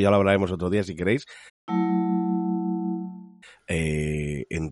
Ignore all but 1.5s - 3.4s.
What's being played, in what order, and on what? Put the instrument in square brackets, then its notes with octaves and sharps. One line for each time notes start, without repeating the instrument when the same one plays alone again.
[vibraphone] F#3 A3 E4